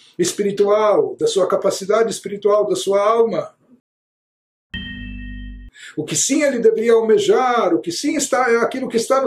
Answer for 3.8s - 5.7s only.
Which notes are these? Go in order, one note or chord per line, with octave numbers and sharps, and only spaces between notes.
G1 A#6 E7 G7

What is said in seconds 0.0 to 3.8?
espiritual, da sua capacidade espiritual, da sua alma.